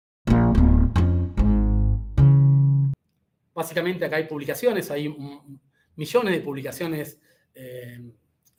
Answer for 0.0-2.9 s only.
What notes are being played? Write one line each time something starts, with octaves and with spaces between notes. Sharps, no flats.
A#1 A#3
D1 B3
F2 C#4
G#1 G#2
C#3 E3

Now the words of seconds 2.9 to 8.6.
Básicamente acá hay publicaciones, hay millones de publicaciones eh,